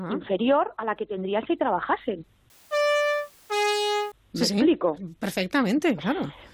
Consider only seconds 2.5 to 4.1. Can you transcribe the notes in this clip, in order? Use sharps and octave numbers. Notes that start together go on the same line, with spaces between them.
D5
G#4